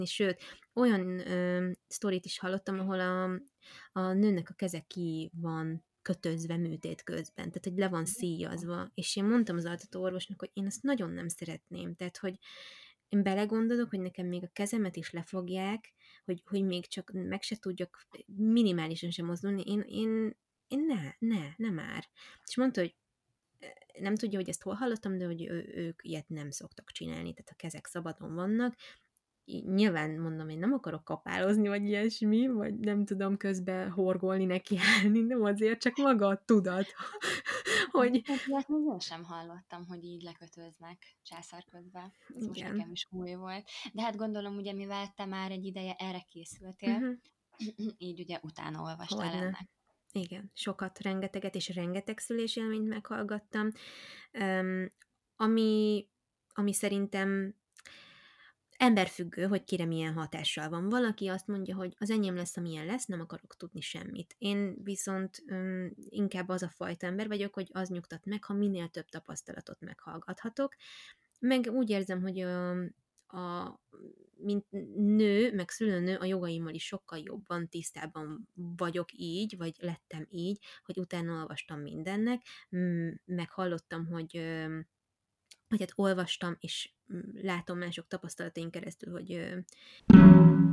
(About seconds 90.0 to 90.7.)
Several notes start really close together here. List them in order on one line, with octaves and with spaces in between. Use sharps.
A3 F#3 C#4 E3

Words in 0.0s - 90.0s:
Sőt, olyan ö, sztorit is hallottam, ahol a, a nőnek a keze ki van kötözve műtét közben, tehát hogy le van szíjazva, és én mondtam az altató orvosnak, hogy én ezt nagyon nem szeretném, tehát hogy én belegondolok, hogy nekem még a kezemet is lefogják, hogy, hogy még csak meg se tudjak minimálisan sem mozdulni, én, én, én ne, ne, nem már. És mondta, hogy nem tudja, hogy ezt hol hallottam, de hogy ő, ők ilyet nem szoktak csinálni, tehát a kezek szabadon vannak. Nyilván mondom, én nem akarok kapálozni, vagy ilyesmi, vagy nem tudom közben horgolni neki állni, nem azért, csak maga a tudat, hogy... Hát még én sem hallottam, hogy így lekötöznek császár közben. Ez Igen. most nekem is új volt. De hát gondolom, ugye mivel te már egy ideje erre készültél, uh-huh. így ugye utána olvastál Hogyne. ennek. Igen, sokat, rengeteget, és rengeteg szülésélményt meghallgattam, um, ami, ami szerintem emberfüggő, hogy kire milyen hatással van. Valaki azt mondja, hogy az enyém lesz, amilyen lesz, nem akarok tudni semmit. Én viszont um, inkább az a fajta ember vagyok, hogy az nyugtat meg, ha minél több tapasztalatot meghallgathatok. Meg úgy érzem, hogy a, a, mint nő, meg szülőnő a jogaimmal is sokkal jobban tisztában vagyok így, vagy lettem így, hogy utána olvastam mindennek, meg hallottam, hogy hogy hát olvastam, és látom mások tapasztalatain keresztül, hogy